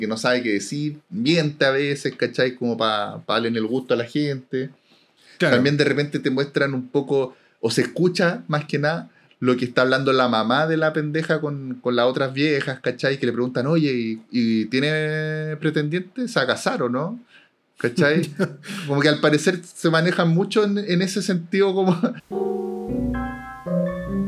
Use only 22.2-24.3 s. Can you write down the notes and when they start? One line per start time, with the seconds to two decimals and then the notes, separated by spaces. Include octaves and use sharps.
22.31 G#3 F#4 G4 A#4
22.88 A#1 C#3 B3 C#4
23.14 G5 C6 E6 G6 G#6
23.66 F3 C5 C#5 D#5
23.86 A#1 C#6 A6
24.07 C#3 G3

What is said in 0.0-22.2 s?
no sabe qué decir, miente a veces, ¿cachai? Como para darle en el gusto a la gente. También de repente te muestran un poco, o se escucha más que nada, lo que está hablando la mamá de la pendeja con, con las otras viejas, ¿cachai? Que le preguntan, oye, ¿y, tiene pretendiente? ¿Se va a casar o no? ¿Cachai? como que al parecer se manejan mucho en, en ese sentido como